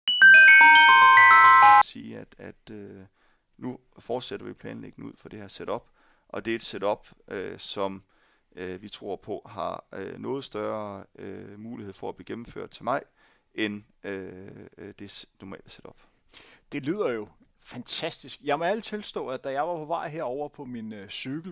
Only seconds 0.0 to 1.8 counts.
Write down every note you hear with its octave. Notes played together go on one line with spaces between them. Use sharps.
F#7
G6
D#7
C#7
A#5
G7
C6
C6
B6
E6
C6
G#5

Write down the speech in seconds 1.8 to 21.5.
sige, at, at øh, nu fortsætter vi planlægningen ud for det her setup, og det er et setup, øh, som øh, vi tror på har øh, noget større øh, mulighed for at blive gennemført til mig, end øh, øh det normale setup. Det lyder jo fantastisk. Jeg må alle tilstå, at da jeg var på vej herover på min øh, cykel,